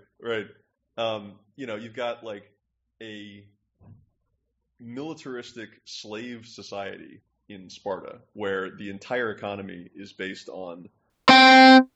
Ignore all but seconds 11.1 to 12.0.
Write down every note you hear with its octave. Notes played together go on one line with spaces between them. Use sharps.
C4 G5